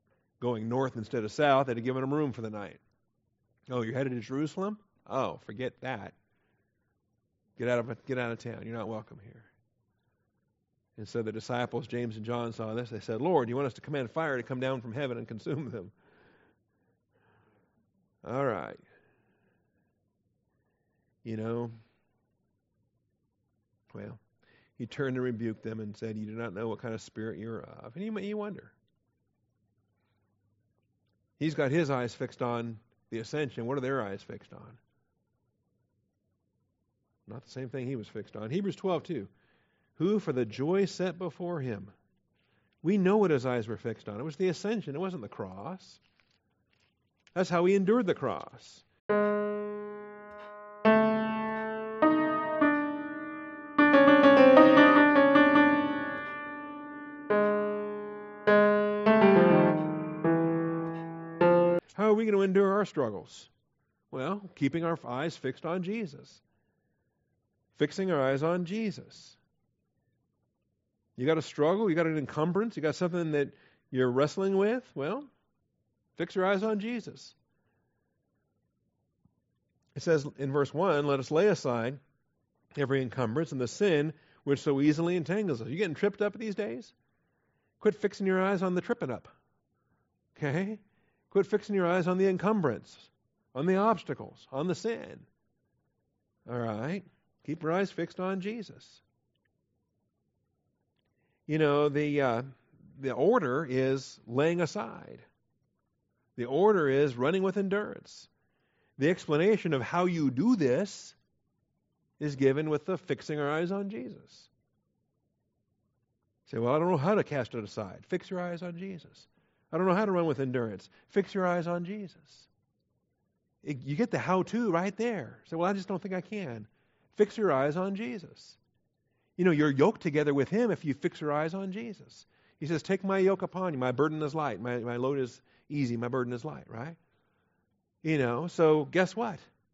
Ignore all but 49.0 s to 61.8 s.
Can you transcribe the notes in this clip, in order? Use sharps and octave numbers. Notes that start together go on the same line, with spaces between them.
G#3
A3
D#4
D4
D4
C#4
D4
C#4
C4
D#4
D4
D4
C#4
D4
D4
G#3
G#3
A3
G3
F3
D#3
E3
F3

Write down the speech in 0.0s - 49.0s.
going north instead of south, they'd have given them room for the night. Oh, you're headed to Jerusalem? Oh, forget that. Get out of get out of town. You're not welcome here. And so the disciples, James and John, saw this. They said, Lord, you want us to command fire to come down from heaven and consume them? All right. You know, well, he turned and rebuked them and said, You do not know what kind of spirit you're of. And you, you wonder. He's got his eyes fixed on the ascension. What are their eyes fixed on? Not the same thing he was fixed on. Hebrews 12, too. Who, for the joy set before him, we know what his eyes were fixed on. It was the ascension, it wasn't the cross. That's how he endured the cross.